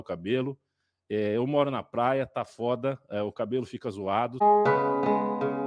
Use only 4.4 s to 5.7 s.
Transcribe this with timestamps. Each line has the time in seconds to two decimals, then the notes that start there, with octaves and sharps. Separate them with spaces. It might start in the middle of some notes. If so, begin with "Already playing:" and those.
Already playing: G#3 G#4
4.65 C#3 B3 B4
5.03 G#3 B3
5.41 C#3